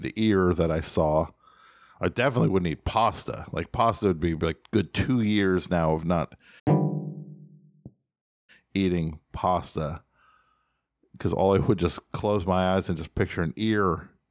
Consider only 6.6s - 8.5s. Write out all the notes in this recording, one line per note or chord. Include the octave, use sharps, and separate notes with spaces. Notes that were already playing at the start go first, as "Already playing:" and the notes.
D3 D#3 F3 G3